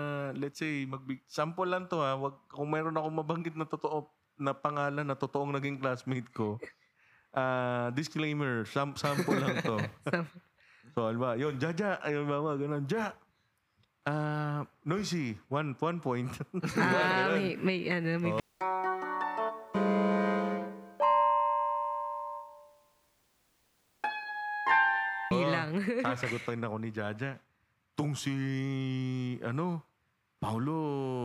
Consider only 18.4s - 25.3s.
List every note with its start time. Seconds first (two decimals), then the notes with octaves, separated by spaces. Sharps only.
18.61 F#3
18.84 F#4
19.02 D4
19.21 A5
19.37 A3
19.75 A2 F3 G3 G#3
21.00 D5 A5 A#5 C6
24.04 G#5
24.66 G5 A5 A#5 C6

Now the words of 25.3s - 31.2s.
bilang. Sasagutin ako ni Jaja. Tung si, ano, Paulo,